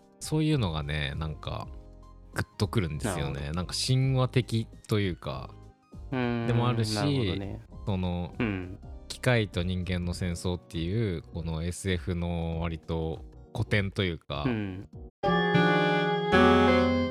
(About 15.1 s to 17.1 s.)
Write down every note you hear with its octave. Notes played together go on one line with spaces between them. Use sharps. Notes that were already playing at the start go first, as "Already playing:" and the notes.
F3 F#4 G#4 D5
D#3 F3 D4 F#4
F2 F#3 G#3 B3 G4
C5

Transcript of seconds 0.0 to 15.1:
そういうのがねなんかグッとくるんですよね。なんか神話的というかうん。でもあるしね。そのうん 機械と人間の戦争っていうこの SF の割と古典というか、うん。